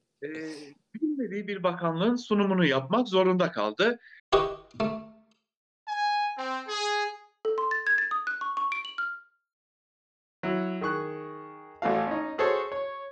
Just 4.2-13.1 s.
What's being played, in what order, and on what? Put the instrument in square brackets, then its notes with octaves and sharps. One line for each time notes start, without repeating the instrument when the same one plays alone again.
[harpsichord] E4 G4 B4 D#5 C#6
A3
[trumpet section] G#5
C4
G#4
[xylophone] A4
C6
A6
G#6
A6
D#6
F#6
C#6
C#6
D7
F#7
F6
[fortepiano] F#3 E4
D#3 G#4 C#6 F#6
A1 A3 F#4 F5
C#4 D#4
F#4 G#4 A4 C5 C#5
C#5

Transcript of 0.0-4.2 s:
e, bilmediği bir bakanlığın sunumunu yapmak zorunda kaldı.